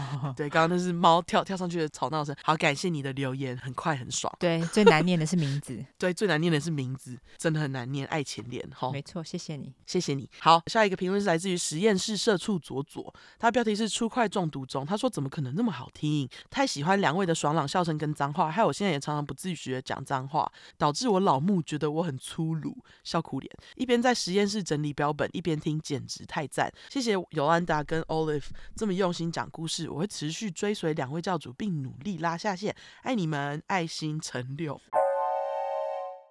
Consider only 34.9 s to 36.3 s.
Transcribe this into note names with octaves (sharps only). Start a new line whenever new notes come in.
C#5 D#5 F#5 G5 A5 C6